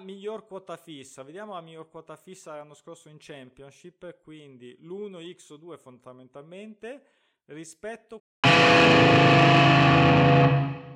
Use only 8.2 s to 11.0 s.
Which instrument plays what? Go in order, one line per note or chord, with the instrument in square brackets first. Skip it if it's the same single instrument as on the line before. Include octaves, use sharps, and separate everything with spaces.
[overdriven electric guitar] C#3 E3